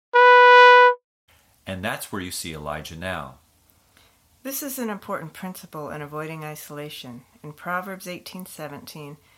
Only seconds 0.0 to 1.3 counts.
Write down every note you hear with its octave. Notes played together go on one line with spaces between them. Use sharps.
B4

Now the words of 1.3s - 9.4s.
And that's where you see Elijah now. This is an important principle in avoiding isolation. In Proverbs 18:17,